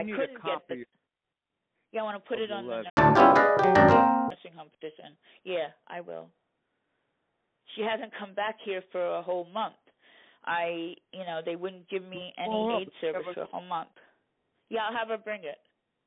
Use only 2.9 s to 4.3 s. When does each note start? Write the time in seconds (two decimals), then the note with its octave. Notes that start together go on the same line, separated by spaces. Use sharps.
2.97 D2 A2 A3 D5 A5
3.15 G3 B3 C#4 E4 F4 G4
3.35 G#4 B4 D5 D#5 F5
3.59 F#3 G4
3.75 G#1 F#2 D4 D5 G5 A#5
3.89 A#3 C4 A#4 C5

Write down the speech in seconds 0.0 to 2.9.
I need couldn't a copy. Get the, yeah, I want to put it on letter. the